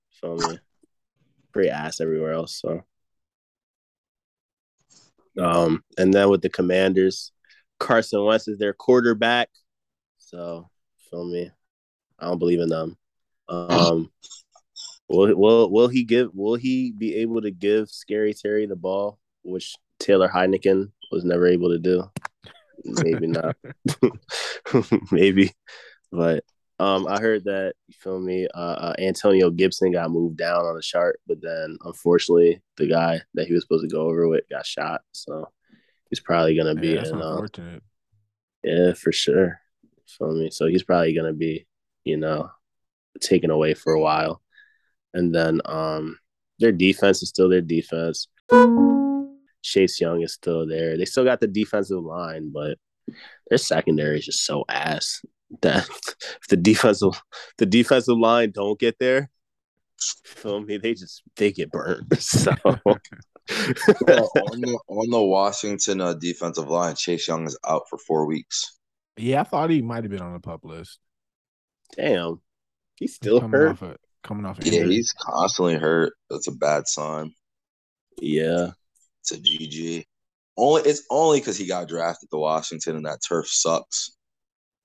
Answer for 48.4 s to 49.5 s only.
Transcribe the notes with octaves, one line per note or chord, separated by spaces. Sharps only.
A#3 B4
C#4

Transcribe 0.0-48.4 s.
feel me? Pretty ass everywhere else. So um and then with the commanders, Carson Wentz is their quarterback. So feel me? I don't believe in them. Um will will will he give will he be able to give Scary Terry the ball, which Taylor Heinicke was never able to do. Maybe not. Maybe. But um, I heard that you feel me. Uh, uh, Antonio Gibson got moved down on the chart, but then unfortunately, the guy that he was supposed to go over with got shot. So he's probably gonna be. Yeah, in, uh, yeah, for sure. Feel me. So he's probably gonna be, you know, taken away for a while, and then um, their defense is still their defense.